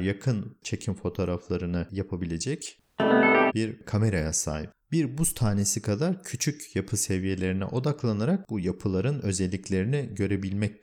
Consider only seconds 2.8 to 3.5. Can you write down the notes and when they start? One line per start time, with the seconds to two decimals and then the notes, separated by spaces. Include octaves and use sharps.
3.00 C3 D#3 G3 A3
3.11 B3
3.23 A4
3.35 G4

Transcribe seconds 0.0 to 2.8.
yakın çekim fotoğraflarını yapabilecek